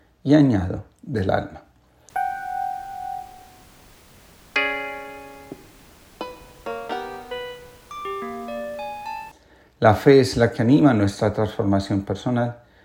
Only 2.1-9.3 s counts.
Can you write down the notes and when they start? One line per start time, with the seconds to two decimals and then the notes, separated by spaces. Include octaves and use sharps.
2.16 F#5 G5
4.56 C#4 G#4 D5
6.21 B4
6.41 F#1
6.66 A#3 C#5
6.89 B3 G4 A#4 F#5
7.31 B4
7.91 D6
8.05 G4
8.22 A#3
8.48 D5
8.79 G#5
9.06 A5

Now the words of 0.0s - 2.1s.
y, añado, del alma.